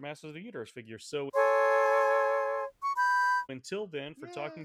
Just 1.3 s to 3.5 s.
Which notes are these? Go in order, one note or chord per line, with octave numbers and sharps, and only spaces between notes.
A4 C#5 G#5 C6
C#6
B5 G6